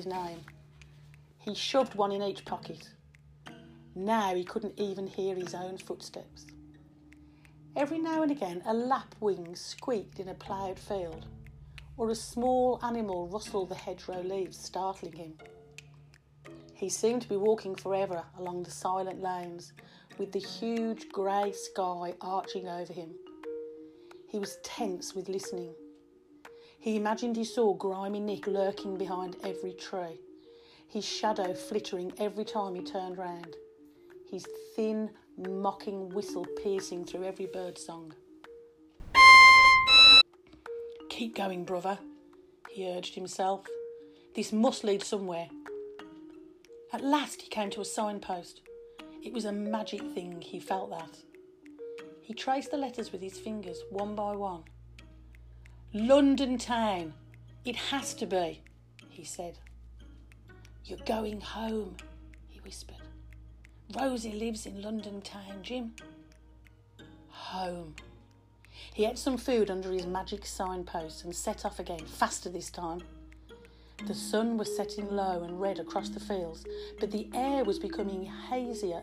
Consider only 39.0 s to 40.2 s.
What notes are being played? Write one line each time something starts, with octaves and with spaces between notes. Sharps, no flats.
C6
E6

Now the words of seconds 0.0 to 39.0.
name. He shoved one in each pocket. Now he couldn't even hear his own footsteps. Every now and again, a lapwing squeaked in a ploughed field, or a small animal rustled the hedgerow leaves, startling him. He seemed to be walking forever along the silent lanes, with the huge grey sky arching over him. He was tense with listening. He imagined he saw grimy Nick lurking behind every tree, his shadow flittering every time he turned round, his thin, mocking whistle piercing through every bird song.